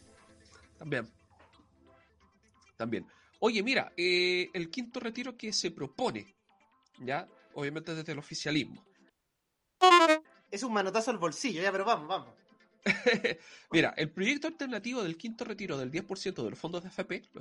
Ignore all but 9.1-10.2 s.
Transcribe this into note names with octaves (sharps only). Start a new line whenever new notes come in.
F#4
F4
E4
D#4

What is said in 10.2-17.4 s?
Es un manotazo al bolsillo, ya, pero vamos, vamos. Mira, el proyecto alternativo del quinto retiro del 10% de los fondos de FP, lo